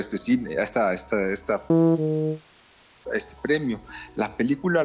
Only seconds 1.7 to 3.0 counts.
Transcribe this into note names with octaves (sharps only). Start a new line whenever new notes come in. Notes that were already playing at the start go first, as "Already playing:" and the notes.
Already playing: E3
D#3